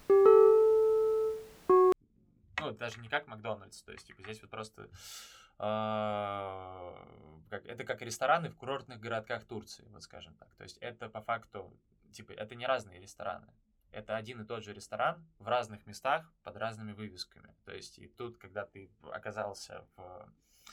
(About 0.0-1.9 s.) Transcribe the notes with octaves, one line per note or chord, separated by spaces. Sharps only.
G4
A4
F#4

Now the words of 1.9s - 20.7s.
ну, даже не как Макдональдс, то есть, типа, здесь вот просто э, как, это как рестораны в курортных городках Турции, вот скажем так. То есть, это по факту, типа, это не разные рестораны. Это один и тот же ресторан в разных местах под разными вывесками. То есть, и тут, когда ты оказался в